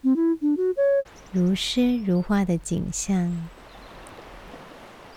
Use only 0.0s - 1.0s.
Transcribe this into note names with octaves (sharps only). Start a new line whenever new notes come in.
C4
E4
D4
F#4
C#5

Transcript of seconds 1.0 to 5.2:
如诗如画的景象。